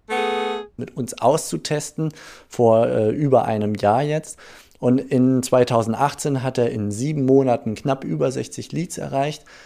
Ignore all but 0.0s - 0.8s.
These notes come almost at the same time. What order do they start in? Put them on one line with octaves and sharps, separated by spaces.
A3 B3 G#4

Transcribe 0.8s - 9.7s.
mit uns auszutesten, vor äh, über einem Jahr jetzt. Und in 2018 hat er in sieben Monaten knapp über 60 Leads erreicht